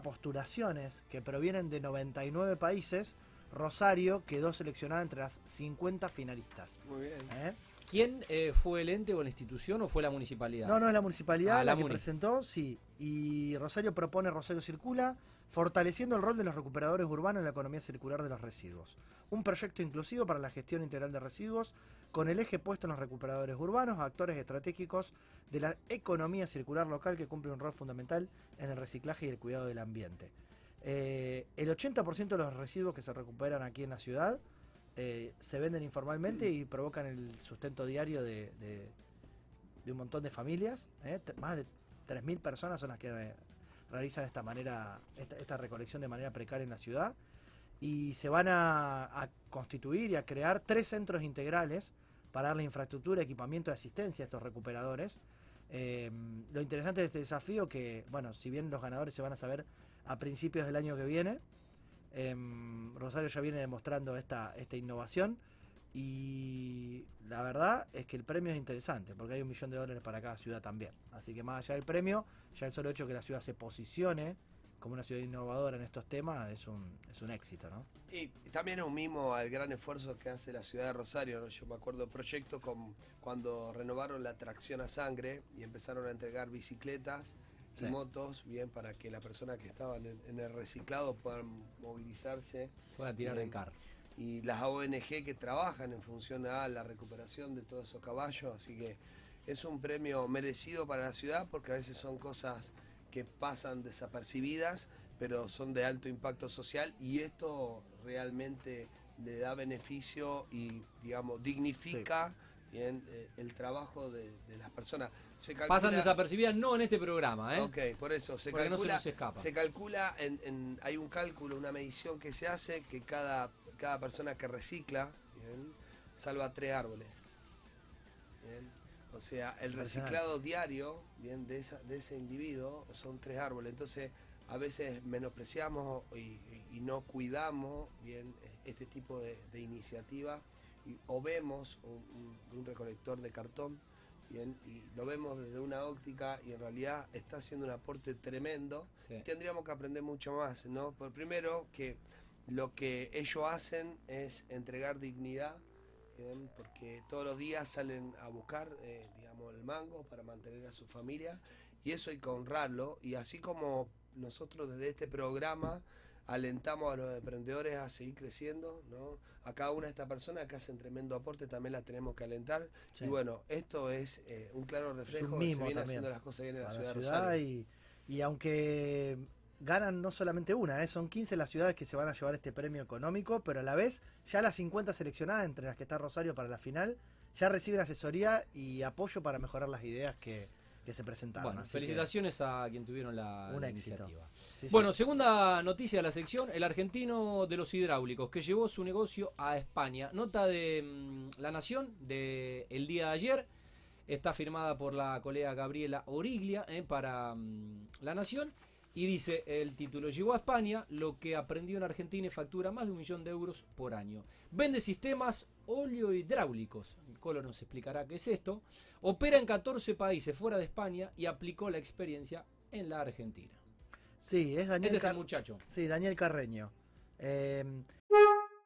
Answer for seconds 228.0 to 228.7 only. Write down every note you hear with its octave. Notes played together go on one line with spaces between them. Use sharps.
G#4